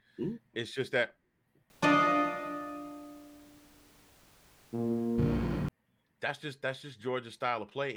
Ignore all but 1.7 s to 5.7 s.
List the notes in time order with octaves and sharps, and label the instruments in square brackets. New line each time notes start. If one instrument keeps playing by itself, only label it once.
[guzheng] D4 D5 D#5 F5 A5
[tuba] A#2
[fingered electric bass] A#1 F#2 D3